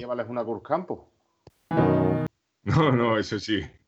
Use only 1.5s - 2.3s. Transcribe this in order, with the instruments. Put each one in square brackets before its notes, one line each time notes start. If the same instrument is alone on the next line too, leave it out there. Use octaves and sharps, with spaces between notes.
[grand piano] E3
[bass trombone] F#2 [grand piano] B2 D#3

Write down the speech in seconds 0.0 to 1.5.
llévales una Curcampo.